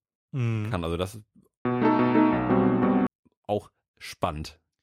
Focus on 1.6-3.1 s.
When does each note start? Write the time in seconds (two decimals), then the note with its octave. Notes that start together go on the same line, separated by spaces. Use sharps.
1.65 B2
1.81 A3 D#4 A4
1.99 B2
2.15 A3 D#4 A4
2.32 B1
2.49 B2 G3 C4 F#4
2.66 B1
2.82 B2 G3 C4 F#4